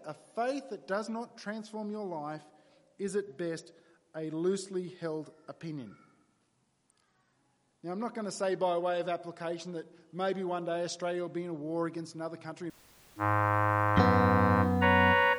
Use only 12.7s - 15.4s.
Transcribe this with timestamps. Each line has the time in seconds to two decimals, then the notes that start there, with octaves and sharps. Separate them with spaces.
13.18 G#2
13.97 F#2 B3
14.81 B4 C#5 A#5